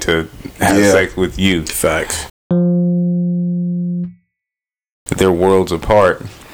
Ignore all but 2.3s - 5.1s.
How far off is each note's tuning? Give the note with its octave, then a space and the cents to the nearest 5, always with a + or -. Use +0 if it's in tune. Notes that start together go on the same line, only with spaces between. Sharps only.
F3 +10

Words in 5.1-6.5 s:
They're worlds apart.